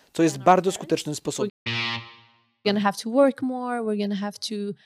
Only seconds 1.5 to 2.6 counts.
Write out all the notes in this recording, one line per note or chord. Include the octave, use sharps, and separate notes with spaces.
A#2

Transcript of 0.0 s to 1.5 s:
co jest bardzo skutecznym We're sposobem.